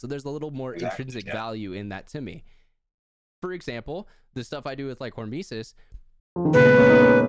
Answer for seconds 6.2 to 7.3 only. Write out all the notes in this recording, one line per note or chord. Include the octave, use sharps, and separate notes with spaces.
F3
D#3
A#2 C#3 B4
G#3 B3
A#3 C#4
B3 D#4
A#3 C#4